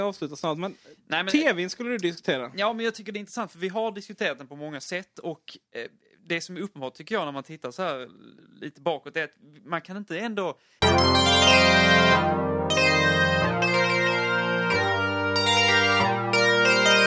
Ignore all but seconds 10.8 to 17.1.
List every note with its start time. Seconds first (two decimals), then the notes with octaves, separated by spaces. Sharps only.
10.82 F2 C3 G3 G5
10.98 C6
11.15 G5
11.26 F5
11.32 G5
11.36 F5
11.42 D#5
11.47 C5
12.12 F2 D#3 G3
12.70 D#5
12.77 C5
13.41 A#2 F3
13.62 C5
13.74 A#4
13.84 C5
13.90 A#4
14.07 C5
14.70 G2 G3 A#4
15.36 A#5
15.46 F5
15.57 A#4
15.68 G4
16.00 A#2 G3
16.33 A#4
16.65 C5
16.86 D#5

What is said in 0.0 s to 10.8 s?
avsluta snart. Men, Nej, men- TVn skulle du diskutera. Ja, men jag tycker det är intressant för vi har diskuterat den på många sätt och eh, det som är uppenbart tycker jag när man tittar så här lite bakåt är att man kan inte ändå,